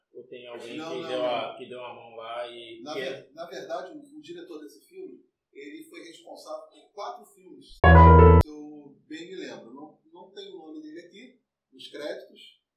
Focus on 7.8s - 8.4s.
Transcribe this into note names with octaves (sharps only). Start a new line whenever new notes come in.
E2 C#5
B4
A#4
A4